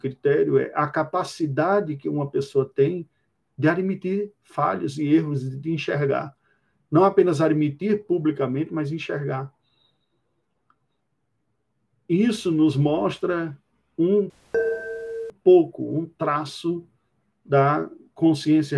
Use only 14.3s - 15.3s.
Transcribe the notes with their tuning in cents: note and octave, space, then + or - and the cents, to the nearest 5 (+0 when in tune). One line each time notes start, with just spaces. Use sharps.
A#4 -45